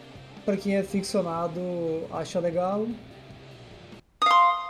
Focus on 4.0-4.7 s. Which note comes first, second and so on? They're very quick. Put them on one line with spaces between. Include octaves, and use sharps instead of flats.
D#6 F5 C6